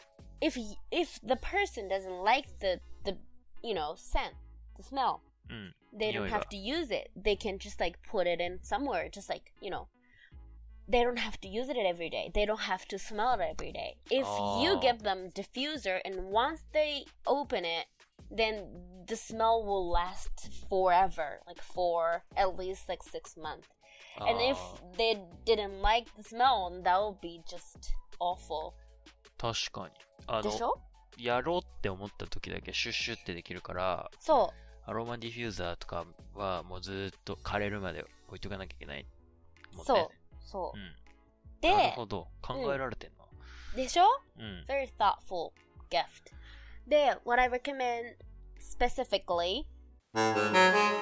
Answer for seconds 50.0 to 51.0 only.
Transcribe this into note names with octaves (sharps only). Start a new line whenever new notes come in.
A2
G#2
F#3
G#3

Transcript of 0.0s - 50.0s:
if y- if the person doesn't like the the you know scent, the smell, うん。they don't 匂いが have to use it. They can just like put it in somewhere, just like you know. They don't have to use it every day. They don't have to smell it every day. If you Oh. give them diffuser and once they open it, then the smell will last forever, like for at least like six months. And if they didn't like the smell, that would be just awful. 確かに。あの、でしょやろうって思った時だけシュッシュってできるから、そアロマディフューザーとかはもうずーっと枯れるまで置いとかなきゃいけないね。う。そう。そうう。ん。なるで、ほど。考えられてんな。でしょうん。very thoughtful gift. Then, what I recommend specifically, Mm.